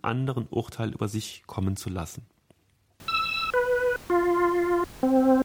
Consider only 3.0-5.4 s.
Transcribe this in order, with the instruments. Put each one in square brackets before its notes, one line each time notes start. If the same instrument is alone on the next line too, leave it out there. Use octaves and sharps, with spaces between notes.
[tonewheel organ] E6
B4
F4
C4